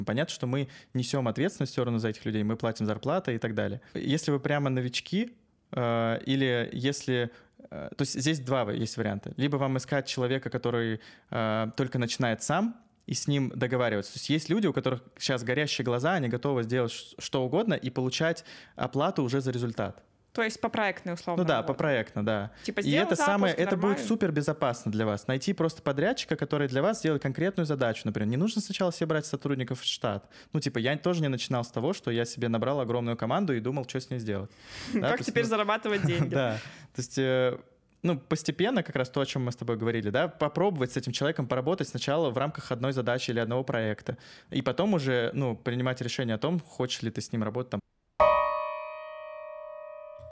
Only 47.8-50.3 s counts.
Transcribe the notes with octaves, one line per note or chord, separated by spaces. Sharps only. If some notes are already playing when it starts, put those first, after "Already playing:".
D5 D#5 A#5 B5 C#6 D#6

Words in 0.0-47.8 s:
Понятно, что мы несем ответственность все равно за этих людей, мы платим зарплаты и так далее. Если вы прямо новички, э, или если... э, То есть здесь два есть варианта. Либо вам искать человека, который э, только начинает сам, и с ним договариваться. То есть есть люди, у которых сейчас горящие глаза, они готовы сделать что угодно и получать оплату уже за результат. То есть по проектной условно. Ну да, работе. по проектно, да. Типа и это запуск, самое, это будет нормально. супер безопасно для вас. Найти просто подрядчика, который для вас сделает конкретную задачу. Например, не нужно сначала себе брать сотрудников в штат. Ну, типа, я тоже не начинал с того, что я себе набрал огромную команду и думал, что с ней сделать. Да, Как есть, теперь ну, зарабатывать деньги? Да, то есть, э, ну, постепенно, как раз то, о чем мы с тобой говорили, да, попробовать с этим человеком поработать сначала в рамках одной задачи или одного проекта, и потом уже, ну, принимать решение о том, хочешь ли ты с ним работать там